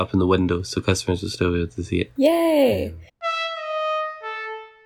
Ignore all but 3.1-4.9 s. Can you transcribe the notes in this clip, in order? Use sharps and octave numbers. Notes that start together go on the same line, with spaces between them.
E5
D#5
A4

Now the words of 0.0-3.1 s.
up in the window so customers will still be able to see it. Yay.